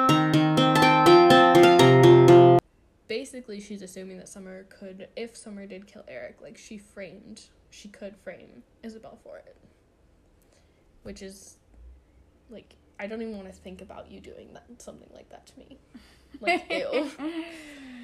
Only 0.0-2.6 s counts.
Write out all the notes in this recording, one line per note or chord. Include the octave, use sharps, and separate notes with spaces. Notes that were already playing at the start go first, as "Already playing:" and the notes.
Already playing: C4
D#3 A#5
D#3
C4
A5
C4 G5
F3 G5
C4 A5
F3
F5
C3 A#5
F3
F3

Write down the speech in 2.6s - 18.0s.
basically, she's assuming that Summer could, if Summer did kill Eric, like, she framed, she could frame Isabel for it. Which is, like, I don't even want to think about you doing that, something like that to me. Like, ew.